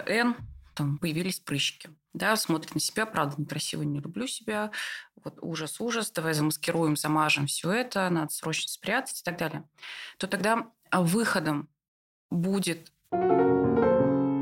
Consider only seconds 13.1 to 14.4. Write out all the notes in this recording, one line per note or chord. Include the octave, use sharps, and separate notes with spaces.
F#3 F4
F#4
C#3 F4 A4
F#4 A#4
F1
D#2
A#4
F#3 A4 C5
C#3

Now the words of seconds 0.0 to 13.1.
Н там появились прыщики. Да, смотрит на себя, правда, некрасиво, не люблю себя. Вот ужас, ужас, давай замаскируем, замажем все это, надо срочно спрятать и так далее. То тогда выходом будет